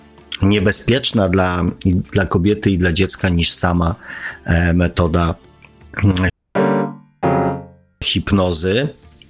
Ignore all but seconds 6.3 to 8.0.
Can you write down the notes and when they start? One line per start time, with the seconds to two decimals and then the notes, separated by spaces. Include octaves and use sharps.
6.55 D3 G3 A#3 C#4
7.23 F2 C#3 F#3